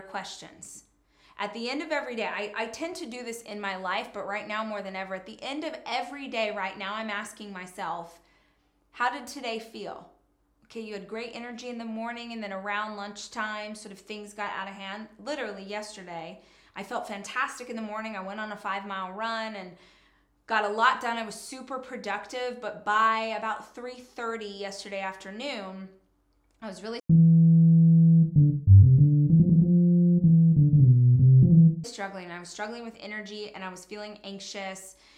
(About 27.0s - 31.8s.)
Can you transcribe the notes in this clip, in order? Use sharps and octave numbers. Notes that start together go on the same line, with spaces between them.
E3
D3
G2
C3
D3
E3
F3
E3
F3
E3
D3
D3
C3
B2
C3
F3
E3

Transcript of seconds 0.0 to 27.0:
questions. At the end of every day, I, I tend to do this in my life, but right now more than ever, at the end of every day, right now, I'm asking myself, how did today feel? Okay, you had great energy in the morning and then around lunchtime, sort of things got out of hand. Literally yesterday, I felt fantastic in the morning. I went on a five mile run and got a lot done. I was super productive, but by about 3:30 yesterday afternoon, I was really